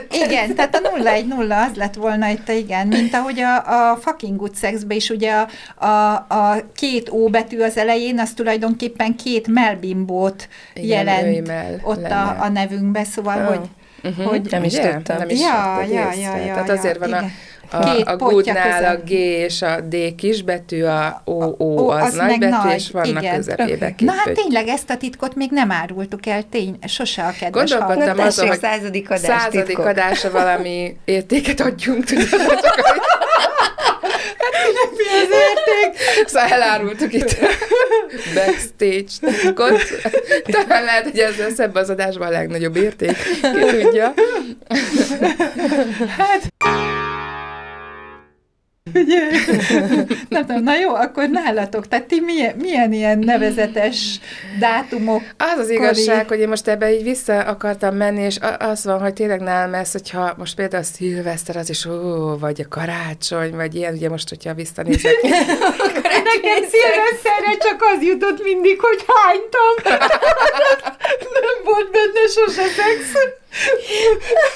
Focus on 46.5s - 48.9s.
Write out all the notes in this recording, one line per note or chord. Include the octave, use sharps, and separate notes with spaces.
D2 G#4 A#5 D6 D7